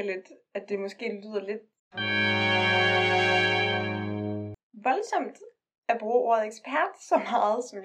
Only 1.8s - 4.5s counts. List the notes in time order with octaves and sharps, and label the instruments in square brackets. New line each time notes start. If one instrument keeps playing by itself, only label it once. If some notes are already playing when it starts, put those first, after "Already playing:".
[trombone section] G#2 [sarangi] F#3 [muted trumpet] C#5 [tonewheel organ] G5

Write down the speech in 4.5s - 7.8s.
voldsomt at bruge ordet ekspert så meget, som